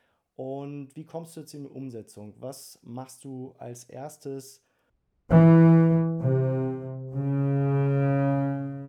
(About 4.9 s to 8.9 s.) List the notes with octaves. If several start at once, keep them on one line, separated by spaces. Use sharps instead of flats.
E3
C3
C#3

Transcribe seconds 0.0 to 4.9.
Und wie kommst du jetzt in die Umsetzung? Was machst du als erstes,